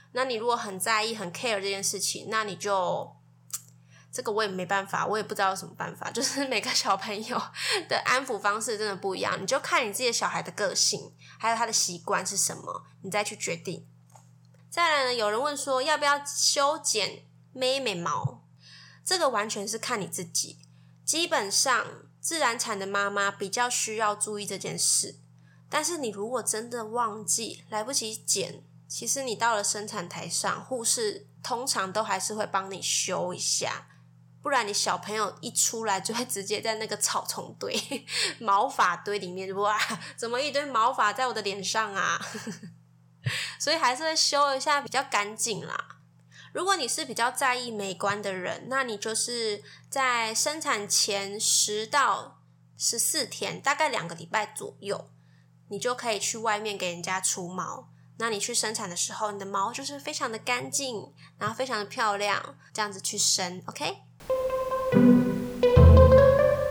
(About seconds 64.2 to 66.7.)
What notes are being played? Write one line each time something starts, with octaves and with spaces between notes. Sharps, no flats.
C5
C5
C5
C3 E3 G3 B3 B4
B4
E2 C3 E3 A3 C5
C5
C5
C#5
D5